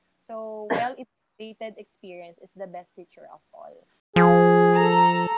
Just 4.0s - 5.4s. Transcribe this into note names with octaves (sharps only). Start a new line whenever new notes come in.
F3 G#4
A4 A#5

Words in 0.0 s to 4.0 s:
So, well-evaluated experience is the best teacher of all.